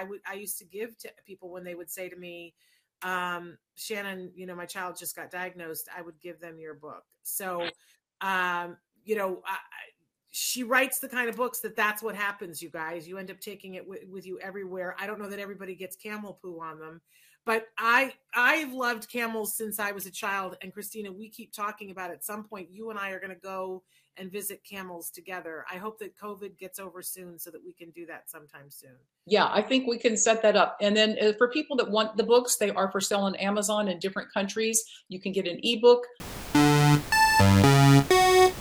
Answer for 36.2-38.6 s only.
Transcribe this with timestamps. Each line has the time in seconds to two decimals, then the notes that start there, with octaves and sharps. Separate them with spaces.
36.55 D3
37.12 A5
37.39 G2
37.64 C#3
38.11 F#4